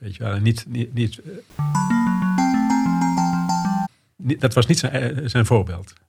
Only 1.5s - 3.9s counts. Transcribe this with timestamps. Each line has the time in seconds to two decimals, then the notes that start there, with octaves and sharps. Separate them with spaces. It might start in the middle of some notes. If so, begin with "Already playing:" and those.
1.59 D3
1.75 F#3 A5 B5
1.90 A#3
2.07 F#3
2.22 F#3
2.38 C4 G5 A5
2.54 A3
2.70 C4 G#5 A#5
2.86 F3
3.01 C4 G#5 A#5
3.17 F3 G5 A5
3.33 F3
3.49 F3 G5 A5
3.65 G3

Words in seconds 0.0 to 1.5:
Weet je wel. Niet, niet, niet,